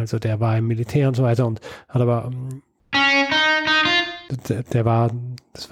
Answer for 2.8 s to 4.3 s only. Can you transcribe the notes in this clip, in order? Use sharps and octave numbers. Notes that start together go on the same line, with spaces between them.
C#4
D#4
D#4
F4